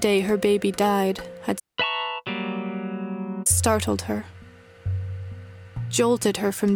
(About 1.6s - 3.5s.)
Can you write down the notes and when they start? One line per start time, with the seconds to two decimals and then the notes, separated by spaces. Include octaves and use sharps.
1.79 B4 E5 A5 A#5 C#6
2.27 F#3 G3 A#3